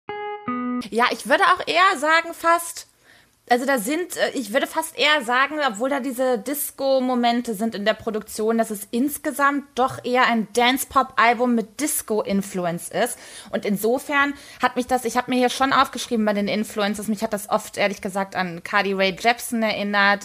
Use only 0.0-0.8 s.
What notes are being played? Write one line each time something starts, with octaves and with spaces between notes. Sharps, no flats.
G#4
B3